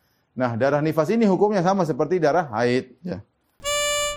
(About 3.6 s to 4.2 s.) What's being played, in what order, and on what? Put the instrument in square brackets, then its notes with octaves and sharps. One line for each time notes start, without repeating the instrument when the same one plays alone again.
[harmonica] D5